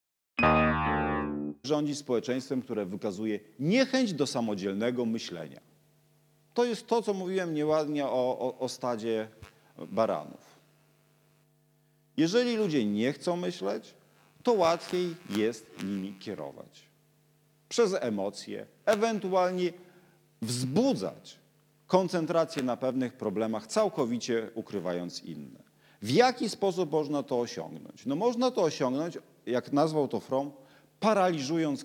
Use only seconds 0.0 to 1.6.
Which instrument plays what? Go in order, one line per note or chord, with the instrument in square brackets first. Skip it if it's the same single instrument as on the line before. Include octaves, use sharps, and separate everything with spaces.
[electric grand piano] D#2 D#7 [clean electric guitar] A#2 D#5
[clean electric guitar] D2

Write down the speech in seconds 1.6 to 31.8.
rządzić społeczeństwem, które wykazuje niechęć do samodzielnego myślenia. To jest to, co mówiłem nieładnie o, o, o stadzie baranów. Jeżeli ludzie nie chcą myśleć, to łatwiej jest nimi kierować. Przez emocje, ewentualnie wzbudzać koncentrację na pewnych problemach, całkowicie ukrywając inne. W jaki sposób można to osiągnąć? No można to osiągnąć, jak nazwał to Fromm, paraliżując